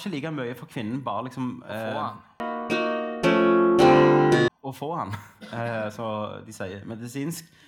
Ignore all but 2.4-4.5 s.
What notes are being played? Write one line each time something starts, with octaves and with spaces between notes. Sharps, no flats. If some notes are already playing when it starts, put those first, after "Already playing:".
Already playing: A#3 D#4 F#4 B4
A#3 D#4 F#4
F3 A3 C#4
D3 G3 C4 F4
B2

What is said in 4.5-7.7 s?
Å få han, eh, så de sier medisinsk.